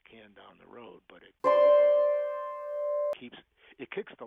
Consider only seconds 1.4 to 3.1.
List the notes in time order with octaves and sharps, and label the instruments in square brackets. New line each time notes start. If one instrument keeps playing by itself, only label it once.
[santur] C5 D5 C6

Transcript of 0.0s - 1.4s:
can down the road," but it